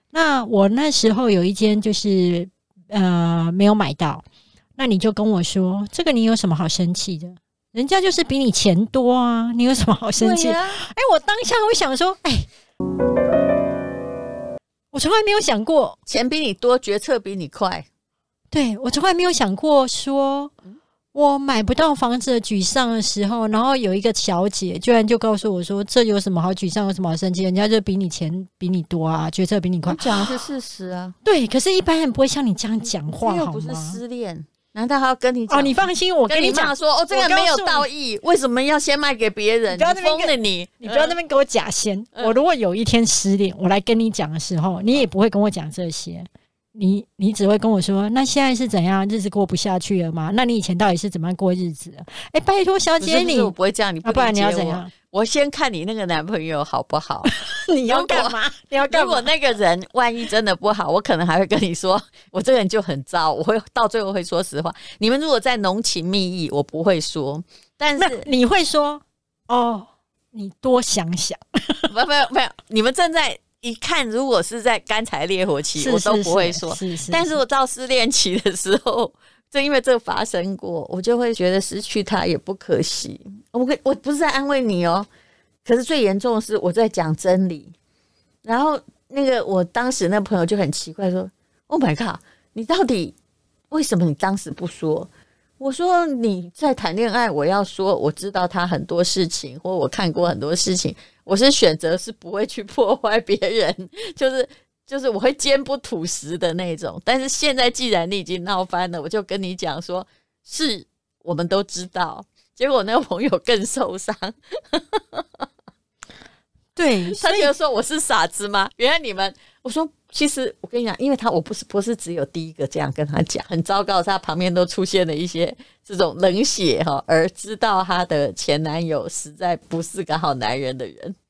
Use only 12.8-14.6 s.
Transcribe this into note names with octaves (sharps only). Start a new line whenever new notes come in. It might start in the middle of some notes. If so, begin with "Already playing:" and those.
Already playing: E2 C#3 F#3
E2 B4 C#5
C5 D5
E5
C#3 F#3 C#5 D#5
D5 E5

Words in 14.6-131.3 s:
我从来没有想过钱比你多，决策比你快。对，我从来没有想过说，我买不到房子的沮丧的时候，然后有一个小姐居然就告诉我说，这有什么好沮丧，有什么好生气？人家就比你钱比你多啊，决策比你快。讲的是事实啊。对，可是一般人不会像你这样讲话，又不是失恋。难道还要跟你讲？哦，你放心，我跟你讲说，哦，这个没有道义，为什么要先卖给别人？你疯了你！你不要那边给我假先。我如果有一天失恋，我来跟你讲的时候，你也不会跟我讲这些。你你只会跟我说，那现在是怎样？日子过不下去了吗？那你以前到底是怎么样过日子？哎，拜托小姐你，你我不会这样，你不，然你要怎样？我先看你那个男朋友好不好？你要干嘛？你要干嘛？如果那个人万一真的不好，我可能还会跟你说，我这个人就很糟，我会到最后会说实话。你们如果在浓情蜜意，我不会说，但是你会说哦，你多想想。没没有没有，你们正在。一看，如果是在干柴烈火期，我都不会说。但是我到失恋期的时候，正因为这个发生过，我就会觉得失去他也不可惜。我可我不是在安慰你哦，可是最严重的是我在讲真理。然后那个我当时那朋友就很奇怪说：“Oh my god，你到底为什么你当时不说？”我说：“你在谈恋爱，我要说我知道他很多事情，或我看过很多事情。”我是选择是不会去破坏别人，就是就是我会坚不吐实的那种。但是现在既然你已经闹翻了，我就跟你讲说，是我们都知道。结果那个朋友更受伤，对，他就说我是傻子吗？原来你们，我说。其实我跟你讲，因为他我不是不是只有第一个这样跟他讲，很糟糕，他旁边都出现了一些这种冷血哈，而知道他的前男友实在不是个好男人的人。